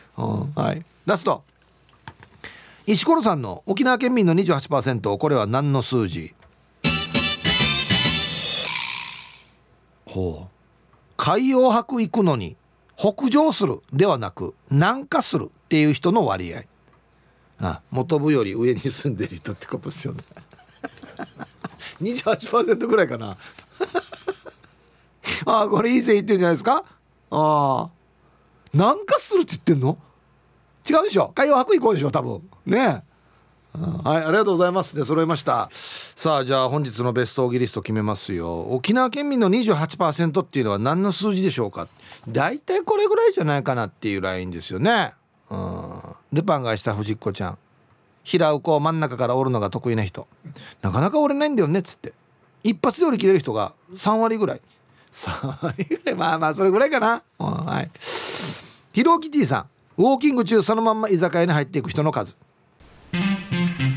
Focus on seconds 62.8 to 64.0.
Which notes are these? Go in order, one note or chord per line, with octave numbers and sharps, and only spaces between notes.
F3
G3
F3
C3